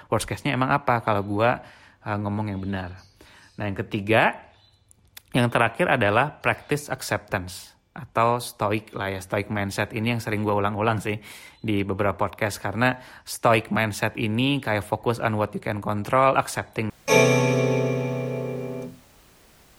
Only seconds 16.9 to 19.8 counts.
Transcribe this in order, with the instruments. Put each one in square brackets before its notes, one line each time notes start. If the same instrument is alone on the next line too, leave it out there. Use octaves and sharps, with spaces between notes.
[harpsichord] E2 C3 A3 C#4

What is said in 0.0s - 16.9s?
Worst case-nya emang apa kalau gua uh, ngomong yang benar? Nah yang ketiga, yang terakhir adalah practice acceptance atau stoic lah ya stoic mindset. Ini yang sering gue ulang-ulang sih di beberapa podcast karena stoic mindset ini kayak fokus on what you can control accepting